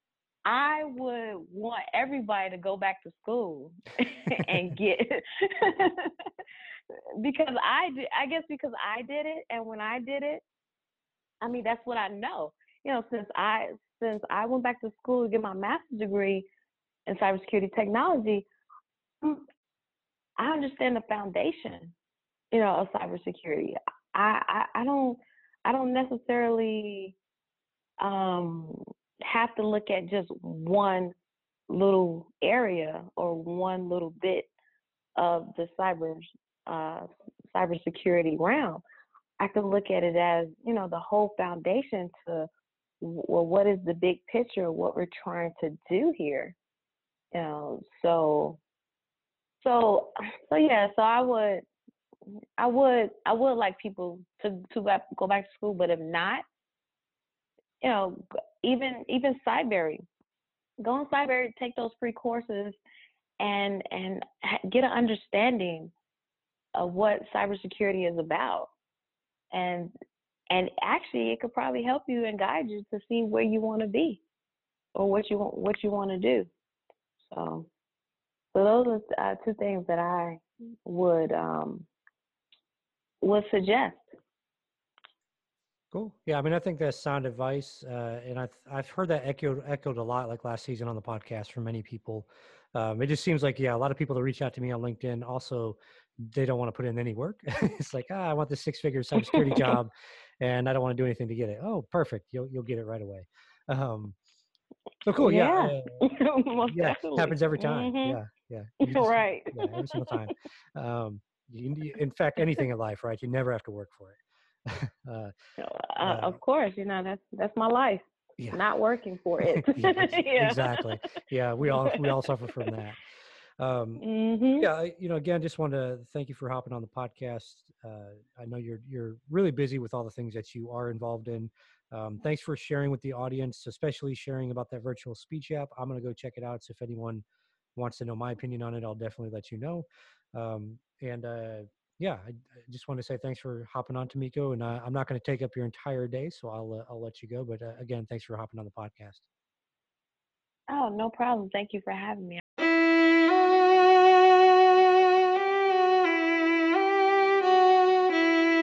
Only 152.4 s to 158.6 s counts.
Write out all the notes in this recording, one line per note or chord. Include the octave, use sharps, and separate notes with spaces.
E4
F#4
G4
F#4
E4
G4
F#4
E4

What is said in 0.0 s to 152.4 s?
I would want everybody to go back to school and get because I did, I guess because I did it and when I did it, I mean that's what I know. You know, since I since I went back to school to get my master's degree in cybersecurity technology, mm, I understand the foundation, you know, of cybersecurity. I, I, I don't I don't necessarily um, have to look at just one little area or one little bit of the cyber uh, cybersecurity realm. I can look at it as you know the whole foundation to well, what is the big picture? What we're trying to do here. You know, so so, so yeah, so I would, I would, I would like people to to go back to school, but if not, you know, even even Cybrary, go on Cybrary, take those free courses, and and get an understanding of what cybersecurity is about, and and actually, it could probably help you and guide you to see where you want to be, or what you want what you want to do. So. So those are uh, two things that I would um, would suggest. Cool. Yeah, I mean, I think that's sound advice, uh, and I've I've heard that echoed echoed a lot, like last season on the podcast from many people. Um, it just seems like yeah, a lot of people that reach out to me on LinkedIn also they don't want to put in any work. it's like ah, I want this six figure cybersecurity job, and I don't want to do anything to get it. Oh, perfect, you'll you'll get it right away. Um, so cool. Yeah, yeah, uh, yeah happens every time. Mm-hmm. Yeah, yeah. Just, right. Yeah, every single time. Um, you, in fact, anything in life, right? You never have to work for it. uh, uh, uh, of course, you know that's that's my life. yeah. Not working for it. Yeah, yeah. exactly. Yeah, we all we all suffer from that. Um, hmm yeah, you know, again, just want to thank you for hopping on the podcast. Uh, I know you're you're really busy with all the things that you are involved in. Um, thanks for sharing with the audience, especially sharing about that virtual speech app. I'm gonna go check it out. So if anyone wants to know my opinion on it, I'll definitely let you know. Um, and uh, yeah, I, I just want to say thanks for hopping on, Tamiko. And uh, I'm not going to take up your entire day, so I'll uh, I'll let you go. But uh, again, thanks for hopping on the podcast. Oh, no problem. Thank you for having me.